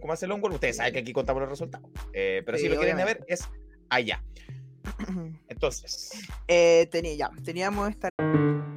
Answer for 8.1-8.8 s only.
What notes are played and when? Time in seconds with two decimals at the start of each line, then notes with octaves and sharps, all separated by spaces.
8.19 D#3
8.34 D3